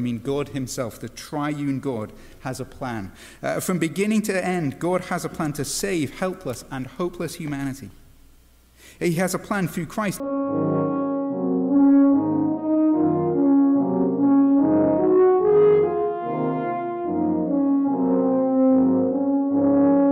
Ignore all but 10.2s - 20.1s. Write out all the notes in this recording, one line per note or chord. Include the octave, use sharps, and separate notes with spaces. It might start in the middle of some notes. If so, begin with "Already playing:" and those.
Already playing: C#4
G#2 D#3 F#3
C3 F#3 A#3 C4
C#4
G#2 D#3 A#3 D#4
D#4
F#2 D#3 A#3 F4
C#4
C3 F#3 A#3
C#4
F#2 C#3 F3 G#3 D#4
F#4
F2 D#3 A#3 G#4
F4
C3 D#3 A#3
F#2 F3 A#3 D#4
C#4
C3 F#3 A#3 C4
G#2 F#3 A#3
C#4
G#2 F3 A#3 C#4